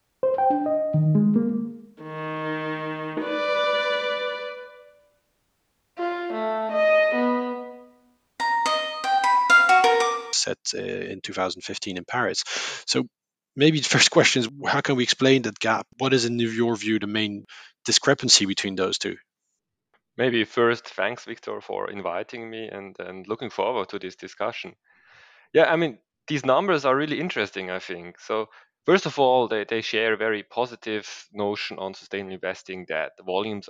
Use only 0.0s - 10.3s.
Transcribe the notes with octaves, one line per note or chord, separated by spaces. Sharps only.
C5
G5
D4
D#5
D#3
G#3
A#3
D#3
B4 D5
F4
A3
D#5
B3
A#5
D#5
G5
B5
F5
F#4
A#4
D6